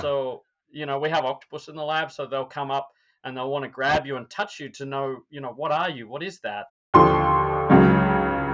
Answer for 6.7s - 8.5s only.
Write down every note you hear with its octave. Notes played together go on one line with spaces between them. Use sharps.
D#2 D3 F3 C6
C#2 C#3 F#3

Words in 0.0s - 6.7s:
so, you know, we have octopus in the lab, so they'll come up and they'll want to grab you and touch you to know, you know, what are you? What is that?